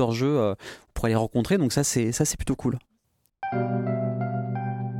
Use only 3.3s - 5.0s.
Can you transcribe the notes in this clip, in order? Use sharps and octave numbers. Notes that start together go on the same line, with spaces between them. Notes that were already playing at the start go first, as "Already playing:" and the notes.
G5
B2 G3 F5
E5
F5
G5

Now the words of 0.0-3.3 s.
leurs jeux pour les rencontrer. Donc, ça, c'est plutôt cool.